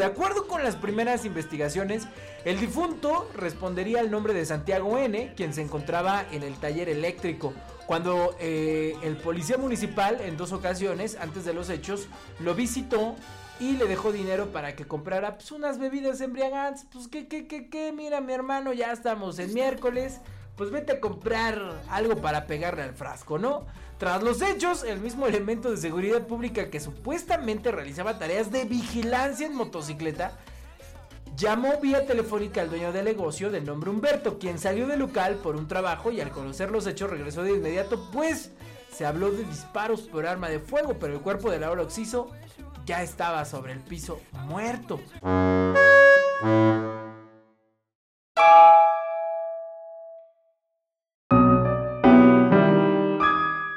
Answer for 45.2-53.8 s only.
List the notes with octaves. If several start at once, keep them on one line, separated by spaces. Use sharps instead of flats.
F#2
C#5
A2
E5 G#5 D6
B1 B2 F#3 D#6
D5
B2 F#3 B3 E4 G4
D#3 G3 E4
D6 D#6 G#6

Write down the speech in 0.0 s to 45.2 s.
De acuerdo con las primeras investigaciones, el difunto respondería al nombre de Santiago N., quien se encontraba en el taller eléctrico. Cuando eh, el policía municipal en dos ocasiones, antes de los hechos, lo visitó y le dejó dinero para que comprara pues, unas bebidas embriagantes. Pues que, que, que, que, mira mi hermano, ya estamos en miércoles. Pues vete a comprar algo para pegarle al frasco, ¿no? Tras los hechos, el mismo elemento de seguridad pública que supuestamente realizaba tareas de vigilancia en motocicleta, llamó vía telefónica al dueño del negocio de nombre Humberto, quien salió del local por un trabajo y al conocer los hechos regresó de inmediato, pues se habló de disparos por arma de fuego, pero el cuerpo de Laura Oxiso ya estaba sobre el piso muerto.